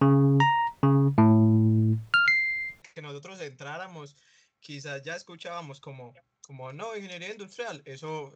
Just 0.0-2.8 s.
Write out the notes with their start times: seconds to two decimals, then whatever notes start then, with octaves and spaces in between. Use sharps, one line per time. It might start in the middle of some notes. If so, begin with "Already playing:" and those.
0.01 C#3
0.40 A#5
0.83 C#3
1.18 A2
2.14 F6
2.28 C7